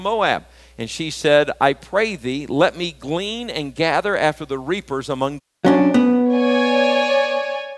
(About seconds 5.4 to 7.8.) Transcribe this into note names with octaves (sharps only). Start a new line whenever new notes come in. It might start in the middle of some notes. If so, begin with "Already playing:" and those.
F#3 C#4 D4
B3
C#5 D5 G#5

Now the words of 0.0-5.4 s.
Moab. And she said, I pray thee, let me glean and gather after the reapers among